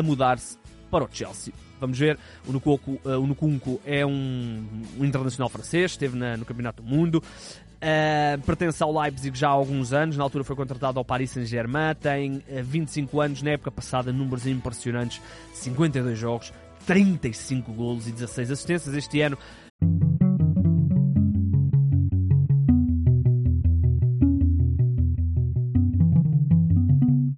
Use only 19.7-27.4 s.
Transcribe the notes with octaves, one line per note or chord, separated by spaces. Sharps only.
F#2 E3
C#3 E3
C#3 F#3
F#2 D#3
F#2 F#3
E3
C#3
F#3
C#3
F#2 G#3
F#2
C#3
C#3
F#2
F#2
C#3
C#3
E2 B3
E2
B2
B2
E2
E2
B2
B2
E2 C#4
E2
B2
B2
E2
E2
B2
B2
F#2 B3
F#2
E3
C#3 E3
D#3
C#3
F#2 E3
F#2
B3
C#3
B3
C#3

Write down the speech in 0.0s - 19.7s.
mudar-se para o Chelsea. Vamos ver, o Nkunku, uh, o Nkunku é um, um, internacional francês, esteve na, no Campeonato do Mundo, Uh, pertence ao Leipzig já há alguns anos, na altura foi contratado ao Paris Saint-Germain, tem uh, eh, 25 anos, na época passada números impressionantes, 52 jogos, 35 golos e 16 assistências. Este ano